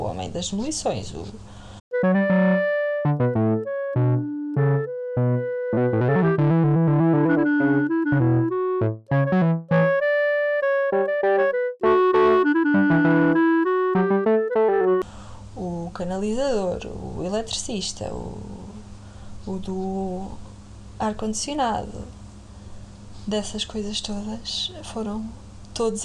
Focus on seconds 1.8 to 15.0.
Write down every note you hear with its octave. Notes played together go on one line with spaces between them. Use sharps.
B4
F#3 C#5
G3 D5
F#3
D3
B2 B4
A2 A4
C#5
B2 D4
C#3 A4
B4
B2
A2
B2
A2
B2
C#3 A4
F#3
E3 G4
D3 E4
E3
D3
E3
D3
E3
D3
E3 D4
D3 E4
D4
C#3
E4
D4
C#3
B2 E4
F#4
A2
C#3 C#5
C#5
F#3
E3
E3 C#5
D5
C#5
G3 C#5
D5
G3 D5
C#5
B4
A3 F#4
A3 F#4
D4
E4
D4
G3
E3
E3
E4
F#4
F#3 G4
G3
A3 A4
B4
A3 A4
G3 A4
F#3
F#4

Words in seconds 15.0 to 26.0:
o canalizador, o eletricista, o, o do ar-condicionado. Dessas coisas todas foram todos